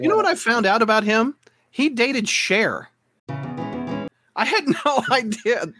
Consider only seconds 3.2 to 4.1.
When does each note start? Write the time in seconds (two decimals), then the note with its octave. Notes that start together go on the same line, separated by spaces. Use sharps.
3.29 C#3 E3
3.43 E2
3.57 E3 G#3 C#4
3.73 E2
3.87 E3 G#3 C#4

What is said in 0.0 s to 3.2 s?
You know what I found out about him? He dated Cher.